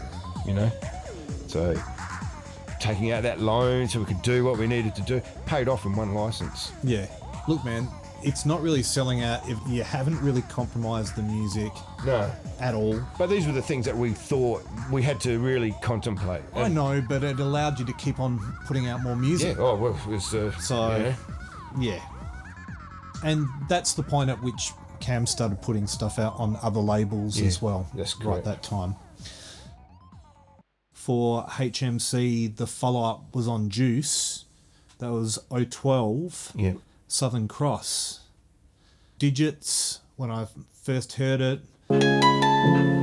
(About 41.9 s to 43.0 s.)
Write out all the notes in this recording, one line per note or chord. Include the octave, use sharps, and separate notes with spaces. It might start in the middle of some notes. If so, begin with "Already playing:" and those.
Already playing: C#3 G#3 C#4 F4 G#4
G#5
B5
A5
C#3 F3 A3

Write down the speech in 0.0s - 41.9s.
you know? So taking out that loan so we could do what we needed to do, paid off in one license. Yeah. Look, man, it's not really selling out if you haven't really compromised the music No. at all. But these were the things that we thought we had to really contemplate. I know, but it allowed you to keep on putting out more music Yeah, oh, well, it was, uh, So- yeah. Yeah. And that's the point at which Cam started putting stuff out on other labels Yeah, as well. that's Right that time. For HMC, the follow up was on Juice. That was 012 Yeah. Southern Cross. Digits, when I first heard it,